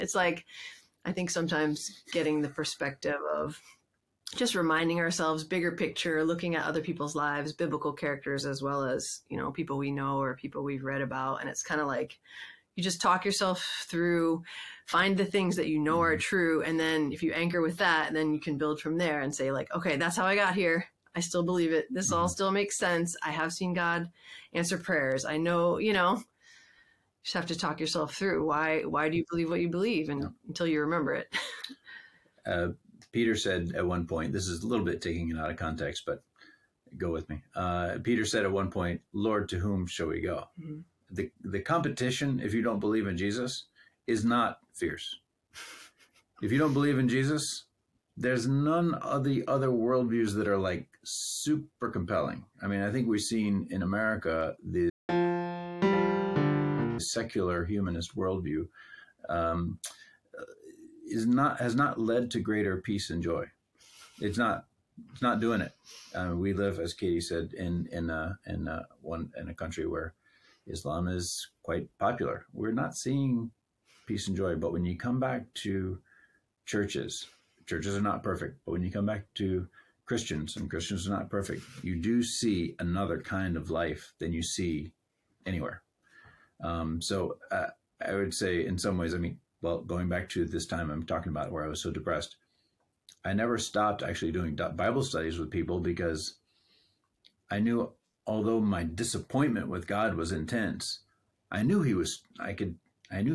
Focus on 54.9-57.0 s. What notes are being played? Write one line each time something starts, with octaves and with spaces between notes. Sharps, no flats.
F3
G3
F3
D3
A#2